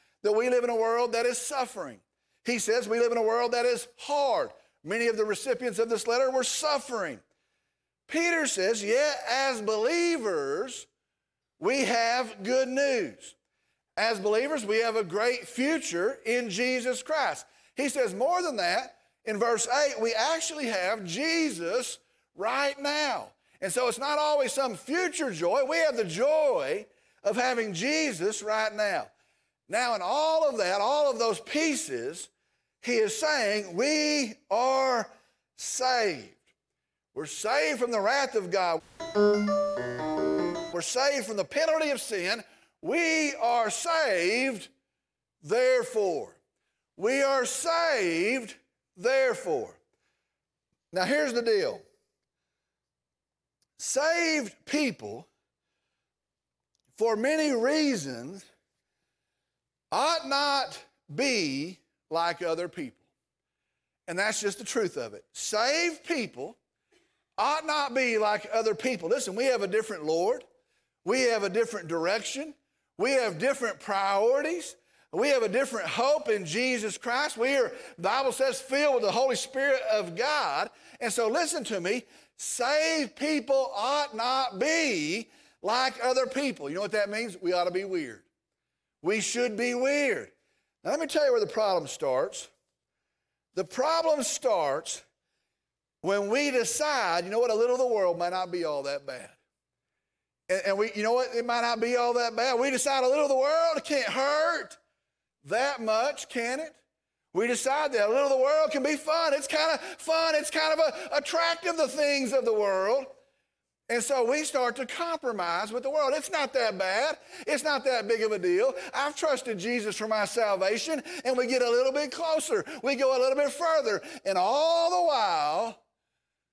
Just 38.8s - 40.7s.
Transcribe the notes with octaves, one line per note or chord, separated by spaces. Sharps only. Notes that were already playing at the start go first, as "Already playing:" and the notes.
E4
G#3
F5
D5
B2
D#3
D#2
F3
E4